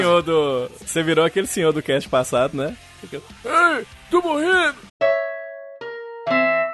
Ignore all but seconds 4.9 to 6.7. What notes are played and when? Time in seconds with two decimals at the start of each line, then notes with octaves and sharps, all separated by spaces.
5.01 C#5 E5
5.81 A#4
6.27 E3 C4 E5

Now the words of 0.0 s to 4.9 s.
senhor do... Você virou aquele senhor do cast passado, né? Ei, tô morrendo!